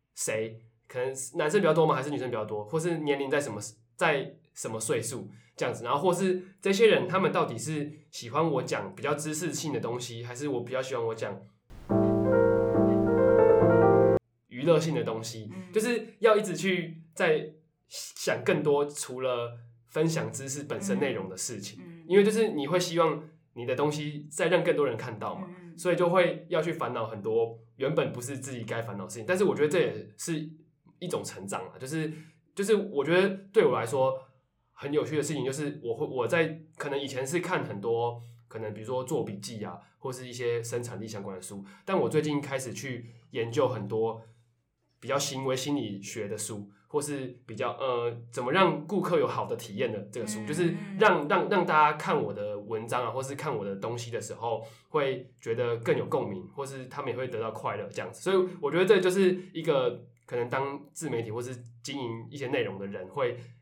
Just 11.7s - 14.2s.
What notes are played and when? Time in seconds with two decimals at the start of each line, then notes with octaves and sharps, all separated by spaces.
11.89 A2 G3
12.25 C5
12.32 A#4
12.74 A2 G3
13.06 A#4
13.17 C5
13.28 A#4
13.39 A4
13.49 A4
13.60 A2 F3 C5
13.70 A#4
13.82 G4
13.92 C5